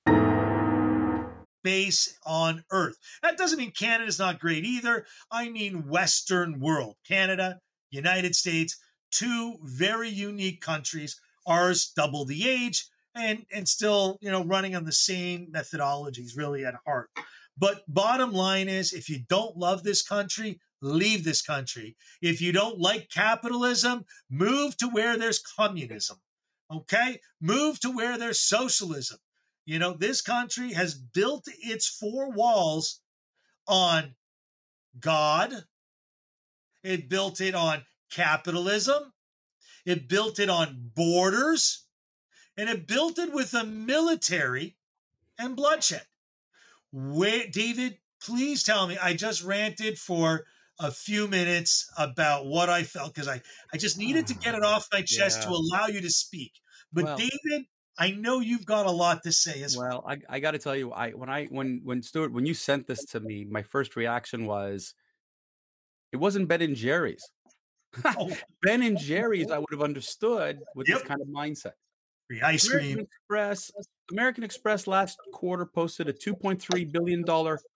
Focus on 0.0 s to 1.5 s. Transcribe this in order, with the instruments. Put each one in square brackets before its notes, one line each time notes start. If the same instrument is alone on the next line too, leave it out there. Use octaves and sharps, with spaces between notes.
[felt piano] E1 E2 G#2 A3 A#5 A#6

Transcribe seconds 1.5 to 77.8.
base on earth. That doesn't mean Canada's not great either. I mean Western world. Canada, United States, two very unique countries. Ours double the age and and still, you know, running on the same methodologies really at heart. But bottom line is if you don't love this country, leave this country. If you don't like capitalism, move to where there's communism. Okay? Move to where there's socialism. You know, this country has built its four walls on God. It built it on capitalism. It built it on borders. And it built it with a military and bloodshed. Wait, David, please tell me, I just ranted for a few minutes about what I felt because I, I just needed to get it mm. off my chest Yeah. to allow you to speak. But Well- David, I know you've got a lot to say as well. Well, I, I got to tell you, I when I when when Stuart when you sent this to me, my first reaction was, it wasn't Ben and Jerry's. Oh, Ben and oh, Jerry's, oh. I would have understood with Yep. this kind of mindset. free ice American cream. Express, American Express last quarter posted a 2.3 billion dollar